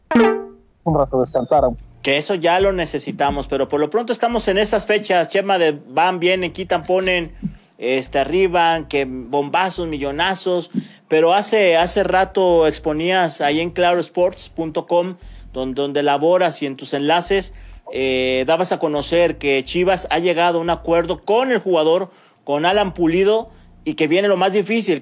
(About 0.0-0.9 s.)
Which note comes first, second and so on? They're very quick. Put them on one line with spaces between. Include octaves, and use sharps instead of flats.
D#4 A#3 A4 G4